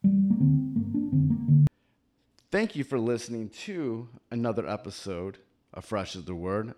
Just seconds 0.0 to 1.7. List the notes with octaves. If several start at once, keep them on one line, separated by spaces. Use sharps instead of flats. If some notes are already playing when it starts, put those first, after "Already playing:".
E1 G3
A#3
D2 D3 C4
G1 A#3
D4
F2 D3 C4
A#3
D3